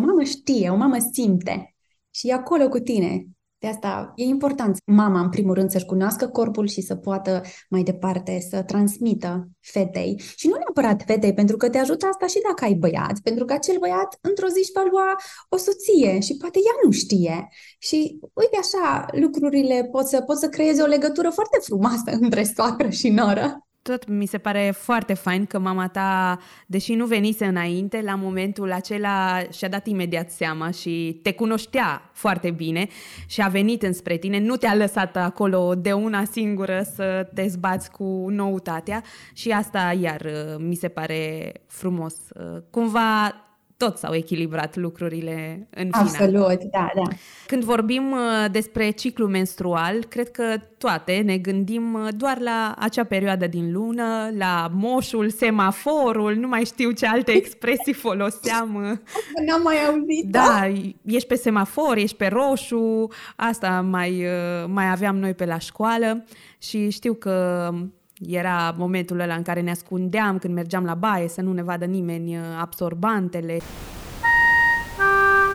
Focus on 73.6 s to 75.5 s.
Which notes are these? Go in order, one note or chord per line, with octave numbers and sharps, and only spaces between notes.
A#5
G4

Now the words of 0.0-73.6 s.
mamă știe, o mamă simte și e acolo cu tine de asta e important mama, în primul rând, să-și cunoască corpul și să poată mai departe să transmită fetei. Și nu neapărat fetei, pentru că te ajută asta și dacă ai băiat, pentru că acel băiat într-o zi își va lua o soție și poate ea nu știe. Și uite așa, lucrurile pot să, pot să creeze o legătură foarte frumoasă între soacră și noră tot mi se pare foarte fain că mama ta, deși nu venise înainte, la momentul acela și-a dat imediat seama și te cunoștea foarte bine și a venit înspre tine, nu te-a lăsat acolo de una singură să te zbați cu noutatea și asta iar mi se pare frumos. Cumva tot s-au echilibrat lucrurile în final. Absolut, da, da. Când vorbim uh, despre ciclu menstrual, cred că toate ne gândim uh, doar la acea perioadă din lună, la moșul, semaforul, nu mai știu ce alte expresii foloseam. N-am mai auzit. Da, da, ești pe semafor, ești pe roșu, asta mai, uh, mai aveam noi pe la școală și știu că era momentul ăla în care ne ascundeam când mergeam la baie să nu ne vadă nimeni uh, absorbantele